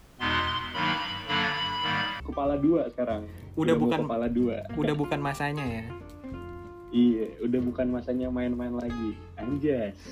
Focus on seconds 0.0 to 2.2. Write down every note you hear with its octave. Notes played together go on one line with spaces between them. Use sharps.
E2 B2 G#3 B3 D#4 C6
G2 D#3 F#3 A#3 D#4 B5
G2 D3 F#3 A#3 D4 B5
G#2 D#3 G3 A#3